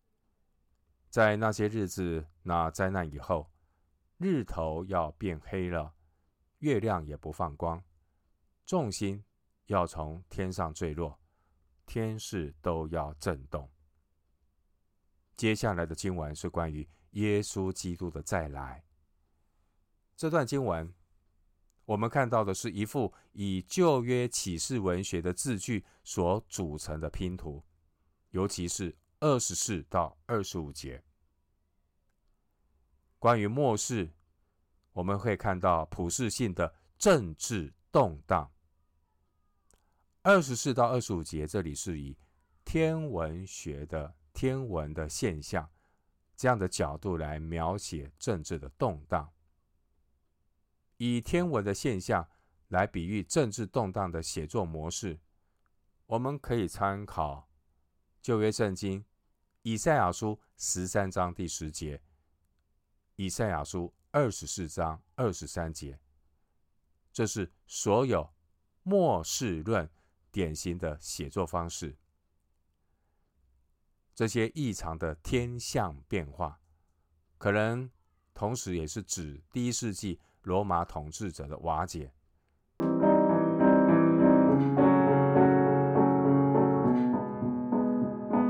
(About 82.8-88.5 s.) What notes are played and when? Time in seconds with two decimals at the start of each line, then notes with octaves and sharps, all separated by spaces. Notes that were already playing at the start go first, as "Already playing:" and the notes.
Already playing: E3 G3 C4 D#4
83.00 G3 C4 D#4
83.29 E3
83.59 G3 C4 D#4
83.88 E3
84.18 G3 C4 D#4
84.48 C#3
84.77 F#3 A3 C#4 F#4
85.07 C#3
85.35 F#3 A3 C#4 F#4
85.66 C#3
85.95 F#3 A3 C#4 F#4
86.24 C#3
86.54 F#3 A3 C#4 F#4
86.84 B2
87.13 G#3 B3
87.42 B2
87.72 G#3 B3
88.01 B2
88.30 G#3 B3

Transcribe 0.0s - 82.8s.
在那些日子，那灾难以后。日头要变黑了，月亮也不放光，众星要从天上坠落，天势都要震动。接下来的经文是关于耶稣基督的再来。这段经文，我们看到的是一幅以旧约启示文学的字句所组成的拼图，尤其是二十四到二十五节。关于末世，我们会看到普世性的政治动荡。二十四到二十五节，这里是以天文学的天文的现象这样的角度来描写政治的动荡，以天文的现象来比喻政治动荡的写作模式，我们可以参考旧约圣经以赛亚书十三章第十节。以赛亚书二十四章二十三节，这是所有末世论典型的写作方式。这些异常的天象变化，可能同时也是指第一世纪罗马统治者的瓦解，